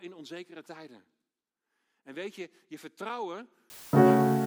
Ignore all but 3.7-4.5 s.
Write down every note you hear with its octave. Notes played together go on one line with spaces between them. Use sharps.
C#3 A3 C#4 F#4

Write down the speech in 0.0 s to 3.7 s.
in onzekere tijden. En weet je, je vertrouwen,